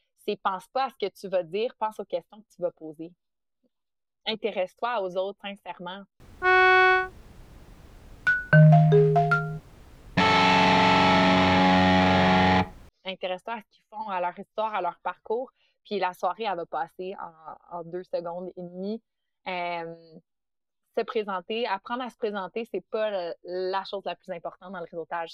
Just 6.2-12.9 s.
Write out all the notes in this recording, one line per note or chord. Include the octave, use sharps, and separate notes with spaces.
F#4
F#6
D#3
F5
G#4
F5
F6
F#2 A4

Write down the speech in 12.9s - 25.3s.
Intéresse-toi à ce qu'ils font, à leur histoire, à leur parcours. Puis la soirée, elle va passer en, deux secondes et demie. Euh, se présenter, apprendre à se présenter, c'est pas la chose la plus importante dans le réseautage.